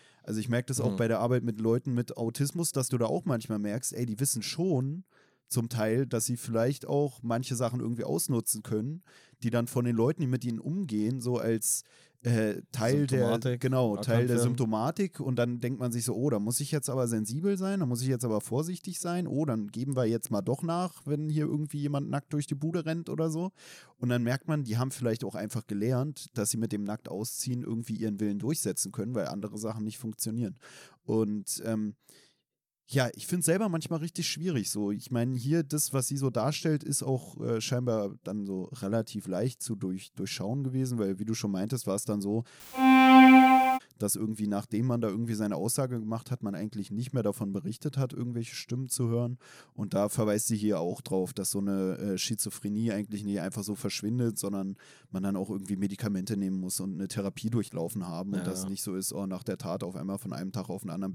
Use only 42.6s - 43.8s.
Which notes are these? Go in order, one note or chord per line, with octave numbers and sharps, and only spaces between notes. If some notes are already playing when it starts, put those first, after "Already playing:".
C4